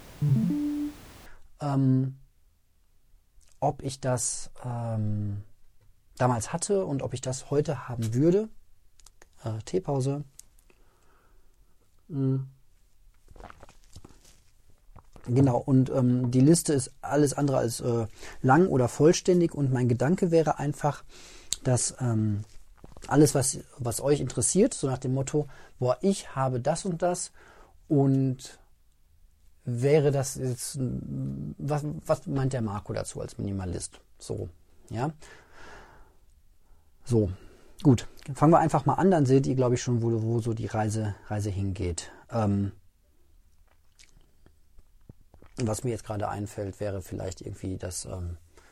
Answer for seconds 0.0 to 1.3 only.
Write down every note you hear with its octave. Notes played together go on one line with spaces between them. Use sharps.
D3
C3
A3
F3
D4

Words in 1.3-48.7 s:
ähm, ob ich das ähm, damals hatte und ob ich das heute haben würde. Äh, Teepause. Mhm. Genau, und ähm, die Liste ist alles andere als äh, lang oder vollständig und mein Gedanke wäre einfach, dass ähm, alles, was, was euch interessiert, so nach dem Motto, boah, ich habe das und das und wäre das jetzt, was, was meint der Marco dazu als Minimalist? So, ja. So, gut. Fangen wir einfach mal an, dann seht ihr, glaube ich, schon, wo, wo so die Reise, Reise hingeht. Ähm, was mir jetzt gerade einfällt, wäre vielleicht irgendwie das, ähm,